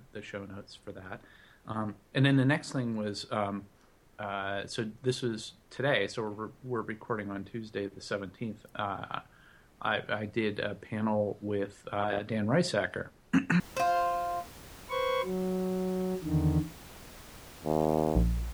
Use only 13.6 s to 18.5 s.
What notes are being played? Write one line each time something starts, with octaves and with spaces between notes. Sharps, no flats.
F4 C5
B4 C5 C#6
F#3
E2 D3 D#3
D#2
A#1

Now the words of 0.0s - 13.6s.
the show notes for that. Um, and then the next thing was um, uh, so this was today. So we're, we're recording on Tuesday, the seventeenth. Uh, I, I, did a panel with uh, Dan Risacher